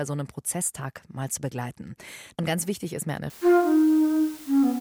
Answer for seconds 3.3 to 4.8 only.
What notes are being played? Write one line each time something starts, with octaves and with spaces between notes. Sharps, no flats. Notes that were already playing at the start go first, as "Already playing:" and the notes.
F4
D#4
C#4
B3